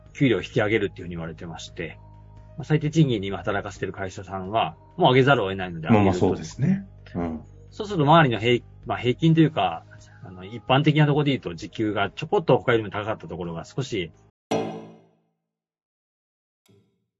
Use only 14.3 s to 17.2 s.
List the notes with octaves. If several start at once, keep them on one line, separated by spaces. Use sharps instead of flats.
A1 C5 G#5